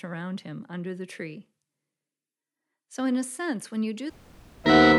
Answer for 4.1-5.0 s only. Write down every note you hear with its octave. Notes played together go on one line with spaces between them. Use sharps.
D#2 A#3 B3 A#4 C5 E5 F#5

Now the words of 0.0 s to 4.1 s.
around him under the tree. So, in a sense, when you do